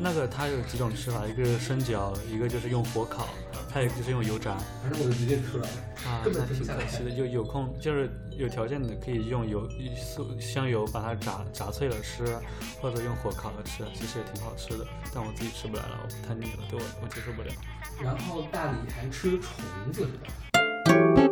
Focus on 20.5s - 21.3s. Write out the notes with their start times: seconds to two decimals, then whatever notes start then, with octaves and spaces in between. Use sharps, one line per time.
20.54 F5
20.86 E3 F#3 G4 C#5
21.16 C4 C#4 A4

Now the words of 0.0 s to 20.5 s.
那个它有几种吃法，一个是生嚼，一个就是用火烤。还有就是用油炸，反正我就直接吃了啊，那挺可惜的。有有空就是有条件的可以用油素香油把它炸炸脆了吃，或者用火烤了吃，其实也挺好吃的。但我自己吃不来了，我太腻了，对我我接受不了。然后大理还吃虫子是吧？